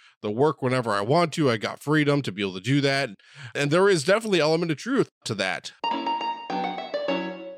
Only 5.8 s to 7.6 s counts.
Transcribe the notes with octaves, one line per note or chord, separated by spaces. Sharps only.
A#5
A#3 C#4 E4 B5
A#5
A#5
F#3 B3 D4 G5
F#5
E5
D5
F#3 C#4 E4 C#5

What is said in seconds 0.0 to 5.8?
the work whenever I want to. I got freedom to be able to do that. And there is definitely element of truth to that.